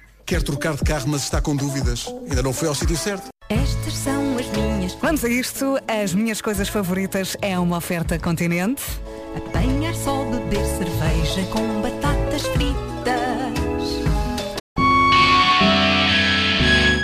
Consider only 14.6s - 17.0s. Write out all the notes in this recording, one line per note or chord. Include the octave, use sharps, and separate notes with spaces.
G#1 F2 C#6
D3 F#4
F2 G3 E5
G2 A3 G#6
D2 B2 G#6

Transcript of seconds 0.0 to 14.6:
Quer trocar de carro, mas está com dúvidas. Ainda não foi ao sítio certo. Estas são as minhas. Vamos a isto. As minhas coisas favoritas é uma oferta continente. Apanhar só beber cerveja com batatas fritas.